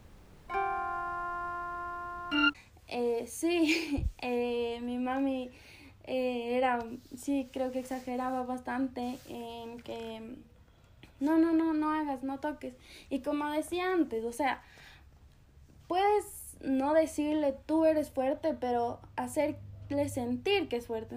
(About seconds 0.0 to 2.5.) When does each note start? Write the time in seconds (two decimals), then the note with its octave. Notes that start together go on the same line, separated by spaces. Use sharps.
0.50 F4 G4 F#5
2.31 D4 E4 F6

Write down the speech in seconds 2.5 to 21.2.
eh, sí, eh, mi mami eh, era, sí, creo que exageraba bastante en que no, no, no, no hagas, no toques. Y como decía antes, o sea, puedes no decirle tú eres fuerte, pero hacerle sentir que es fuerte.